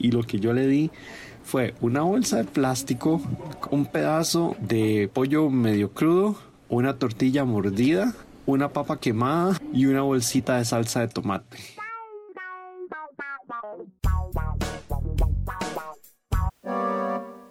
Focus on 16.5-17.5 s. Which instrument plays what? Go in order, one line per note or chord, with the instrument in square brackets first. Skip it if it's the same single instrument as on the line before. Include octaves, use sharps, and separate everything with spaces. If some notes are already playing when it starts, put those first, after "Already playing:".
[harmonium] G3 A#3 B3 G4 C#5 D5